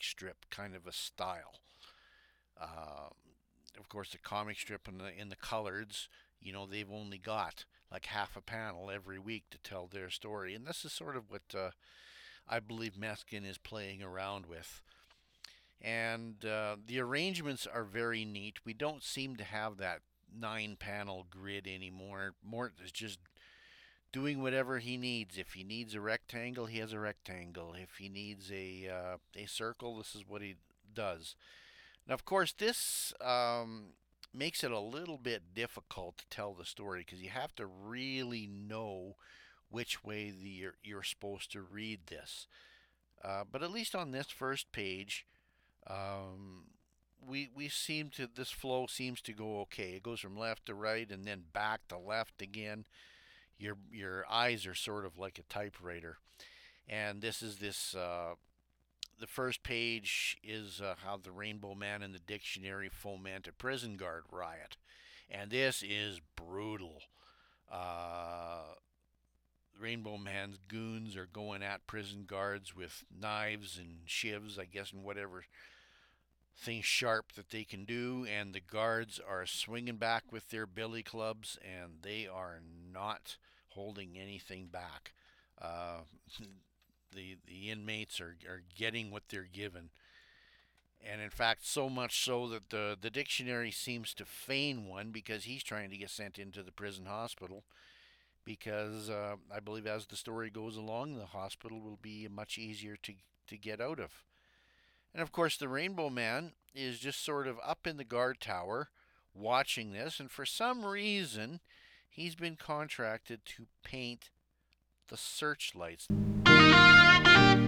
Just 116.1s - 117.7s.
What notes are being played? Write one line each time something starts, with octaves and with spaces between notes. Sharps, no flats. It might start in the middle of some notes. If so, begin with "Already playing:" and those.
Already playing: G#2 D#3 G3
G2 D#3 A#3 F4
D#4
F4
F4
A#2 G3 A#3 D4 G4